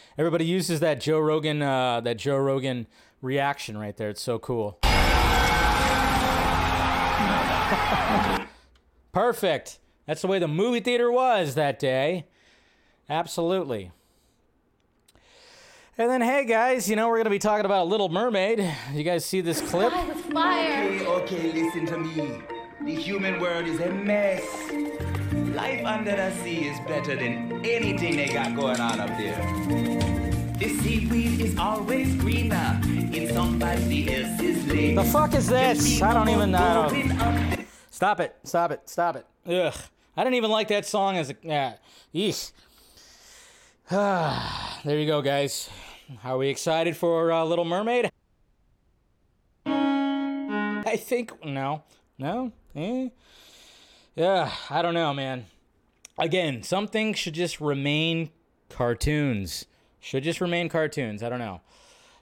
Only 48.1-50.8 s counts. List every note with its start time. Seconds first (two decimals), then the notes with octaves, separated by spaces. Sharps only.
49.66 C#4 D#4
50.49 G#3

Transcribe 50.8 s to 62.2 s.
I think no, no, eh? Yeah, I don't know, man. Again, some things should just remain cartoons. Should just remain cartoons. I don't know.